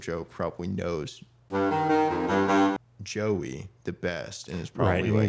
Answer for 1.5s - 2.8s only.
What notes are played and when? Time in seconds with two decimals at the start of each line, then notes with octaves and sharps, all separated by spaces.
1.52 G2
1.70 D#3
1.89 D#3
2.09 F2
2.28 G2
2.47 G2